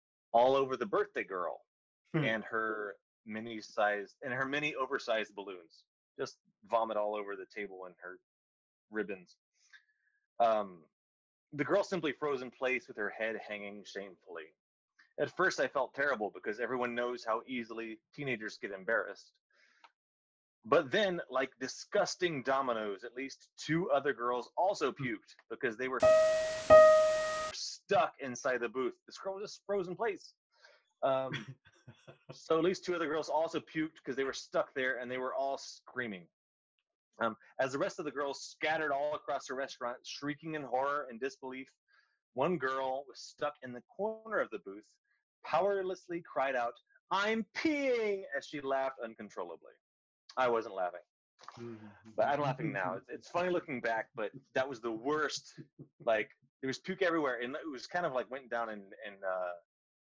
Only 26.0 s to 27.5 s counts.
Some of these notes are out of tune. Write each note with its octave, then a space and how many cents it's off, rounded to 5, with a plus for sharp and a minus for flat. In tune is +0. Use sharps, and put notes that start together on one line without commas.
D#5 +25
D#5 +5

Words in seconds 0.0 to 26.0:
all over the birthday girl Hmm. and her mini sized and her mini oversized balloons just vomit all over the table and her ribbons. Um, the girl simply froze in place with her head hanging shamefully. At first i felt terrible because everyone knows how easily teenagers get embarrassed but then, like disgusting dominoes, at least two other girls also puked because they were